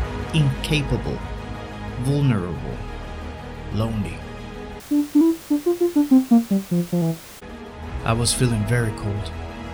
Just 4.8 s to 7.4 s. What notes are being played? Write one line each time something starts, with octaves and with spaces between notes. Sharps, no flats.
D4
D4
E4
D4
F4
F4
D4
C4
A#3
G3
F3
F3
E3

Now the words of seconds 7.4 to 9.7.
I was feeling very cold.